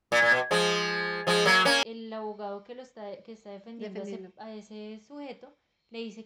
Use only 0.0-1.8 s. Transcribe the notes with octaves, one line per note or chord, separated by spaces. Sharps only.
A#2
A#2
B2
F3 G#3
F3 G#3
F#3 A#3
A#3 C#4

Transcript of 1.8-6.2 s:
el abogado que lo está, que está defendiendo, a ese- Defendiendo. A, ese, sujeto, le dice